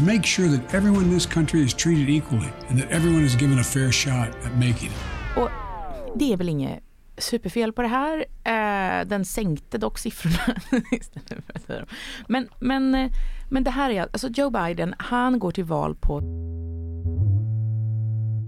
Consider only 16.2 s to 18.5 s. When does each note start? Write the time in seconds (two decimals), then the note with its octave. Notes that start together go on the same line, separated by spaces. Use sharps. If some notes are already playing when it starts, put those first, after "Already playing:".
Already playing: E2
17.04 E2
17.15 F2
17.21 A2
17.26 G2
17.37 A2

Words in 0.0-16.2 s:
to make sure that everyone in this country is treated equally and that everyone is given a fair shot at making it. Och det är väl inget superfel på det här. Eh, den sänkte dock siffrorna. men, men, eh, men det här är alltså Joe Biden, han går till val på